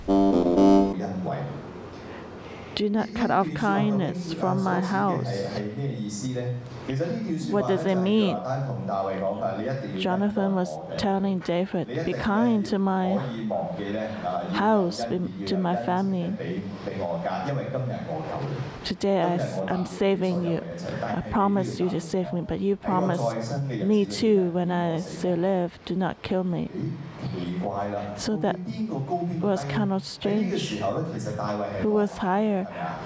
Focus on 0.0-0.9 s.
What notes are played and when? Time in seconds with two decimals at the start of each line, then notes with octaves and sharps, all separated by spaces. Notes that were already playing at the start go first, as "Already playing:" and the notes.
0.08 G2
0.33 F2
0.45 F2
0.56 G2